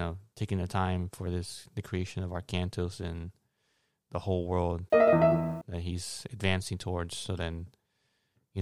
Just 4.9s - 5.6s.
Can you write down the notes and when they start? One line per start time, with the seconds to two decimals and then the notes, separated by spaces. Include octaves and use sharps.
4.92 A#3 D#5
5.00 E5
5.08 D#5
5.12 E2
5.22 E5
5.31 E2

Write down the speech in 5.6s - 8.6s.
that he's advancing towards. So then, you